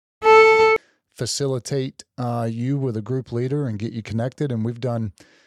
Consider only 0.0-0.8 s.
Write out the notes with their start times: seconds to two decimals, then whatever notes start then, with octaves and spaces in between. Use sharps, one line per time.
0.24 A4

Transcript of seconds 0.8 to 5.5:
facilitate uh, you with a group leader and get you connected. And we've done